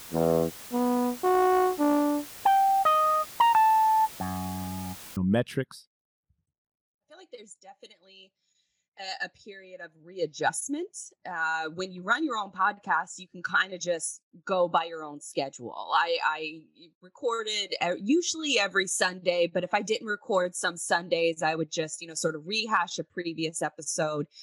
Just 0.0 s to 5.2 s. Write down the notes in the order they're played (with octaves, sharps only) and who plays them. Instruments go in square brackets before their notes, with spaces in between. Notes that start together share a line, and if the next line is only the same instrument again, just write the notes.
[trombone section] E2
[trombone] B3
F#4
D4
[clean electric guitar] G5
D#5
A#5
A5
F#2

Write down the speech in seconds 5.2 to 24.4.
know metrics? Feel like there's definitely a, a period of readjustment. Uh, when you run your own podcast, you can kind of just go by your own schedule. I, I recorded usually every Sunday, but if I didn't record some Sundays, I would just, you know, sort of rehash a previous episode